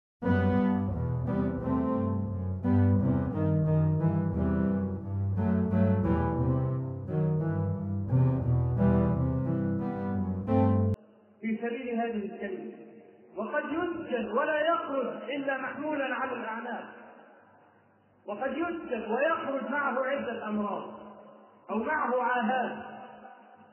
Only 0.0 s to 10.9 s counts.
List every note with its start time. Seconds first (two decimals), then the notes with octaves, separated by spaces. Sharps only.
0.25 F#2 G3 B3
0.59 G2
0.94 E2 B2
1.27 E2 C3 G3 B3
1.62 E2 C3 A3 C4
1.96 G2
2.30 F#2
2.64 G2 G3 B3
2.99 E2 C3
3.32 G2 D#3
3.66 F#2 D#3
4.00 G2 E3
4.35 E2 C3 E3 G3
4.69 F#2
5.03 G2
5.37 F#2 F#3 A3
5.70 G2 F#3 A3
6.04 E2 B2 E3 G3
6.38 E2 C3
6.74 G2
7.07 F#2 D#3 F#3
7.41 G2 E3
7.75 G2
8.10 E2 C3
8.44 E2 B2
8.77 E2 B2 E3 G3
9.11 E2 C3
9.46 G2 E3 G3
9.79 G2 G3 B3
10.14 F#2
10.48 G2 A3 C4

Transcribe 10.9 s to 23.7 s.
في سبيل هذه الكلمة. وقد يسجن ولا يخرج إلا محمولا على الأعناق. وقد يسجن ويخرج معه عدة أمراض أو معه عاهات.